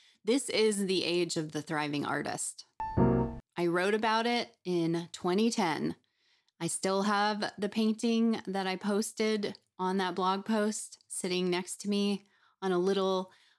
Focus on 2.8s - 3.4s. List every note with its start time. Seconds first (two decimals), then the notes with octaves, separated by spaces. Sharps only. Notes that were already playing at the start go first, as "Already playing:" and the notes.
Already playing: A5
2.97 C2 C3 F#3 A#3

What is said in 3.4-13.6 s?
I wrote about it in 2010. I still have the painting that I posted on that blog post sitting next to me on a little